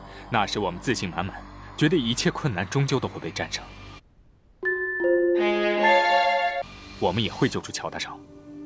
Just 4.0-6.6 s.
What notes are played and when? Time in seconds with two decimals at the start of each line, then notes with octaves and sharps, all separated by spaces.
4.63 F#4 A6
5.00 F4 C5
5.38 G#3
5.83 C#5 F5 A5 A6 C7